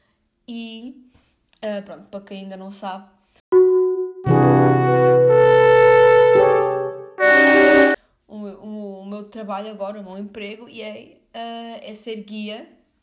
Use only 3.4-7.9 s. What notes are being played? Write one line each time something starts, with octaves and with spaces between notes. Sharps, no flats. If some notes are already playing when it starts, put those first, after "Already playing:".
F#4
G2 C3 E3 F#4 G#4
B4
A4
G4 G#4 C#5
C#4 D#4 F#4 G4 D5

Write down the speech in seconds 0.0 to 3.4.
E, uh, pronto, para quem ainda não sabe,